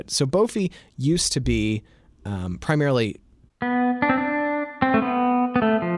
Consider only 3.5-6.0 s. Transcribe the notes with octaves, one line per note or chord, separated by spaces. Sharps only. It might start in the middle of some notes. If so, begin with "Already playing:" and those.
B3
D4
C4
D4
C4
A3
B3
B3
A3
F3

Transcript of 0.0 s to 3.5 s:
it. So, BOFI used to be um, primarily